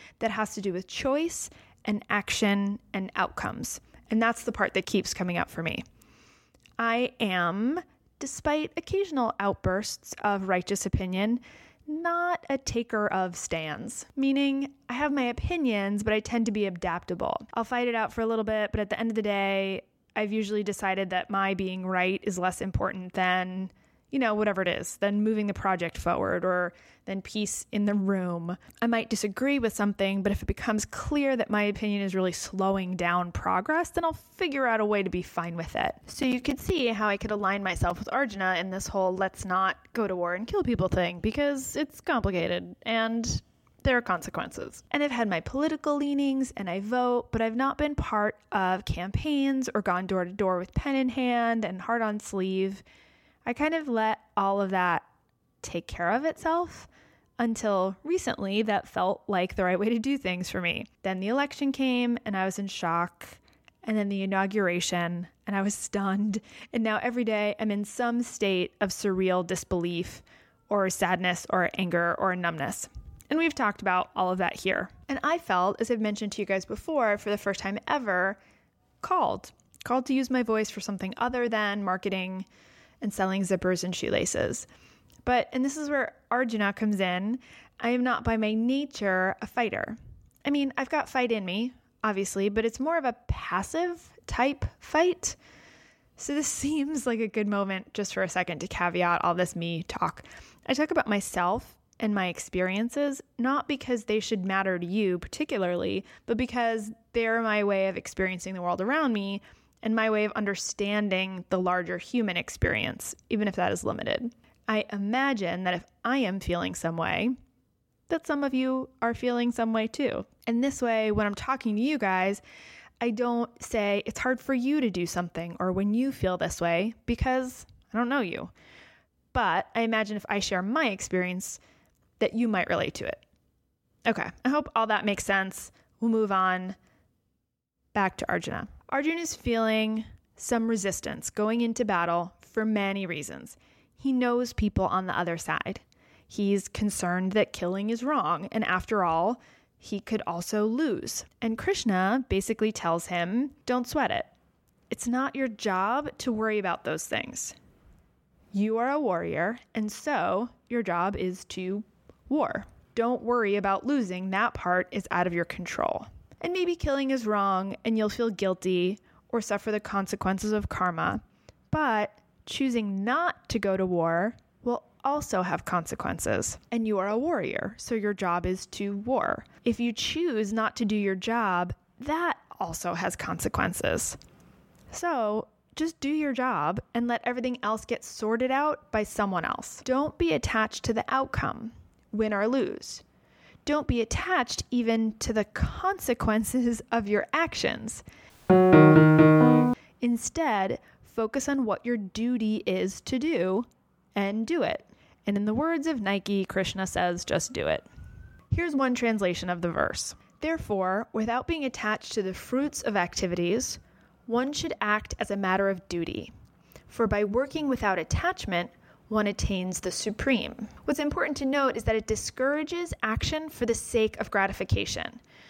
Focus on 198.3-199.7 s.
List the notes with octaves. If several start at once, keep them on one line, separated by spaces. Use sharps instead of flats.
F#3
D#3
D#3
D#3
B3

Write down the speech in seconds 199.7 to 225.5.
Instead, focus on what your duty is to do and do it. And in the words of Nike, Krishna says, just do it. Here's one translation of the verse Therefore, without being attached to the fruits of activities, one should act as a matter of duty. For by working without attachment, one attains the supreme. What's important to note is that it discourages action for the sake of gratification.